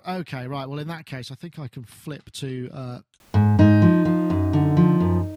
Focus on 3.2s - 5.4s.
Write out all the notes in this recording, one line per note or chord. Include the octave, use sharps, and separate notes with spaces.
G#2
G#2 D#4
F3
F3
F#2
D3
F3
F#2